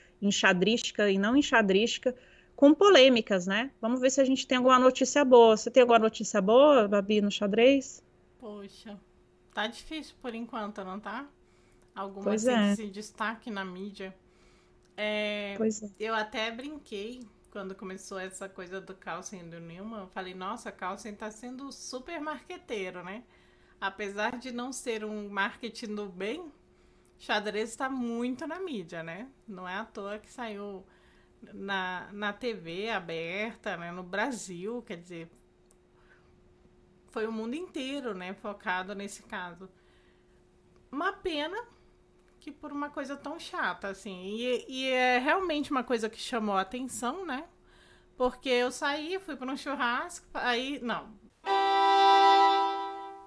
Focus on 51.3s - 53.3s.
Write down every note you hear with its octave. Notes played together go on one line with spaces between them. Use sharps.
E4 G4 B5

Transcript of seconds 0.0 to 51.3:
enxadrística e não enxadrística, com polêmicas, né, vamos ver se a gente tem alguma notícia boa, você tem alguma notícia boa, Babi, no xadrez? Poxa, tá difícil por enquanto, não tá? Alguma pois assim, é. destaque na mídia. É, pois é. Eu até brinquei quando começou essa coisa do Carlsen do Newman. Eu falei, nossa, Carlsen tá sendo super marqueteiro, né? Apesar de não ser um marketing do bem, xadrez está muito na mídia, né? Não é à toa que saiu na, na TV aberta, né? No Brasil, quer dizer, foi o mundo inteiro, né? Focado nesse caso. Uma pena que por uma coisa tão chata, assim. E, e é realmente uma coisa que chamou a atenção, né? Porque eu saí, fui para um churrasco, aí, não,